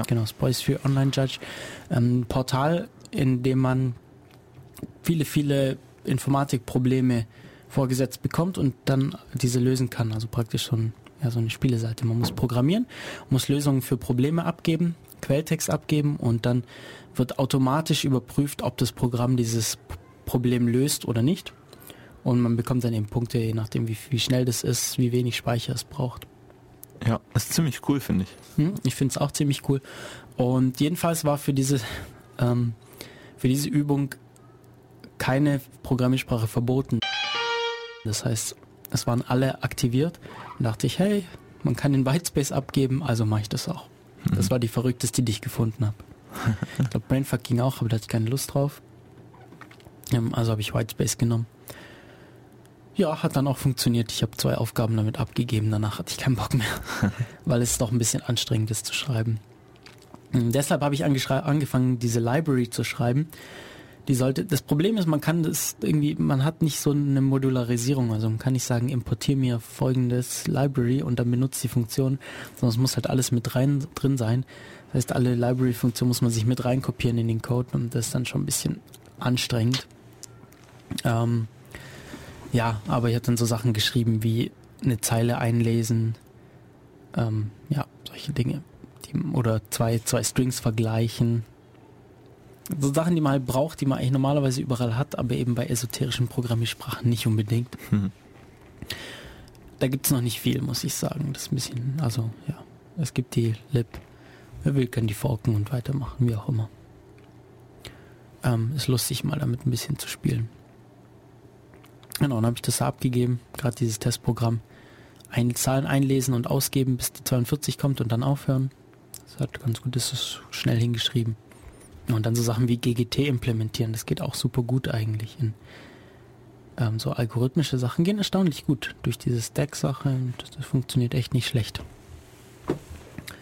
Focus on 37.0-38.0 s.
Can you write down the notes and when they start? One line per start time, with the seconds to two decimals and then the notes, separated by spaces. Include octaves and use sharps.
37.03 G5
37.14 G#5
37.24 D5
37.35 A#4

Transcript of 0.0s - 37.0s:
Genau, Spoy Sphere Online Judge. Ähm, ein Portal, in dem man viele, viele Informatikprobleme vorgesetzt bekommt und dann diese lösen kann. Also praktisch so, ein, ja, so eine Spieleseite. Man muss programmieren, muss Lösungen für Probleme abgeben, Quelltext abgeben und dann wird automatisch überprüft, ob das Programm dieses Problem löst oder nicht. Und man bekommt dann eben Punkte, je nachdem, wie, wie schnell das ist, wie wenig Speicher es braucht. Ja, ist ziemlich cool, finde ich. Hm, Ich finde es auch ziemlich cool. Und jedenfalls war für diese, ähm, für diese Übung keine Programmiersprache verboten.